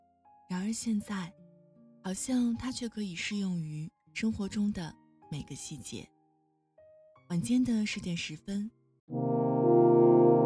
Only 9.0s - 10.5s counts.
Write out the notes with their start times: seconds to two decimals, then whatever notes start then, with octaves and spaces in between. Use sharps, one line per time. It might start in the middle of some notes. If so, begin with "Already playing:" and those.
9.11 C3 D#3 A#3
9.62 F4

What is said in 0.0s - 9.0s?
然而现在，好像它却可以适用于生活中的每个细节。晚间的十点十分，